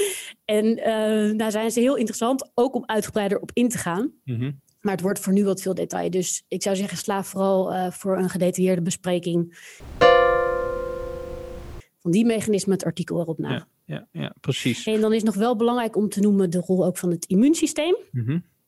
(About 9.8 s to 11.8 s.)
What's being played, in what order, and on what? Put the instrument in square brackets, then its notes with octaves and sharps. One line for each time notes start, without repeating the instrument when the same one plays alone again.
[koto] F4 D5 [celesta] B4 C5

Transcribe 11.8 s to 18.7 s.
van die mechanismen het artikel erop na. Ja, ja, ja precies. En dan is nog wel belangrijk om te noemen de rol ook van het immuunsysteem. Mm -hmm.